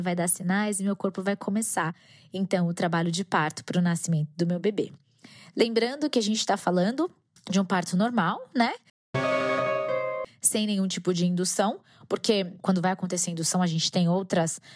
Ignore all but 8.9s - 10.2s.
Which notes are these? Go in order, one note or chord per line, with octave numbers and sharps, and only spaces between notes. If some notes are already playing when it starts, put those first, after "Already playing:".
C3 C#5
D#5
C#5
D#5
C#5
D#5
C#5
C5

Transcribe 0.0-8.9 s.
vai dar sinais e meu corpo vai começar. Então, o trabalho de parto para o nascimento do meu bebê. Lembrando que a gente está falando de um parto normal, né?